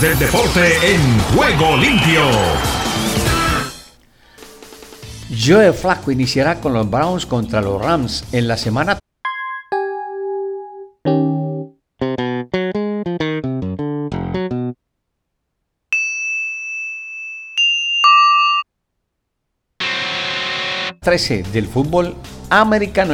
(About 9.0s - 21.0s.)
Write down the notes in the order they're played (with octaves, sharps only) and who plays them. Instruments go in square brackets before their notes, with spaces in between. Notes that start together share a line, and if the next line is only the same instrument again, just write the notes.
[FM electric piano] C6 G#6
G4 G#5
D#3 C#4 G4
[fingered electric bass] C3
B2
F#3
G#3
F3
D#3
C3
F#2
D3
F1
F#3
B2
[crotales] E7
F7
D6
[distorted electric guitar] F#3 C4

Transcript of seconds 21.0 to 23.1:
13 del fútbol americano